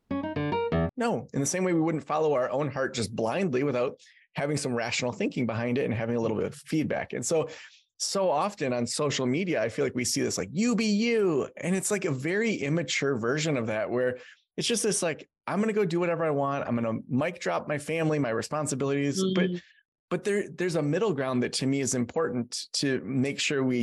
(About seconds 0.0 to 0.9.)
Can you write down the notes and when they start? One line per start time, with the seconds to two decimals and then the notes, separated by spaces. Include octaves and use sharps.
0.11 C#4
0.23 D#4
0.36 D3
0.52 A#4
0.72 E2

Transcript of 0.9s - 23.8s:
No. In the same way, we wouldn't follow our own heart just blindly without having some rational thinking behind it and having a little bit of feedback. And so, so often on social media, I feel like we see this like you be you. And it's like a very immature version of that where it's just this like, I'm going to go do whatever I want. I'm going to mic drop my family, my responsibilities. Mm. But but there there's a middle ground that to me is important to make sure we